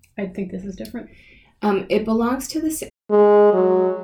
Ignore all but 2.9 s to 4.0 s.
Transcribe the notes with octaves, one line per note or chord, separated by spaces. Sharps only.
G#3
F#3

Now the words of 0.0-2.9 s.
I think this is different. Um, it belongs to the.